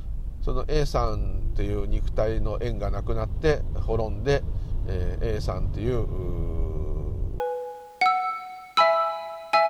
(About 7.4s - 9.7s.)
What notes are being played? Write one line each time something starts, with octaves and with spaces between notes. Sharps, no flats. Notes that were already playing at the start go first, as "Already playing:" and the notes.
Already playing: B4 G#5
F#5 E6
E5 G#5 B5 E6
E5 G#5 E6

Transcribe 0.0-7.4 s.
その A さんっていう肉体の縁がなくなって滅んで、えー、A さんっていう